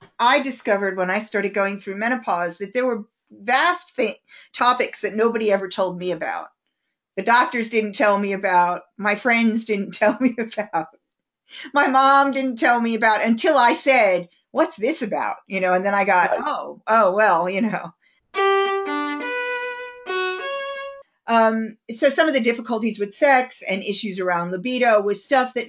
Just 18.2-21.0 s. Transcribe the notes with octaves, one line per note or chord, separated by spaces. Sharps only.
G4
D4
B4
F#4
C#5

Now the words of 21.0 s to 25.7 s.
Um, so some of the difficulties with sex and issues around libido was stuff that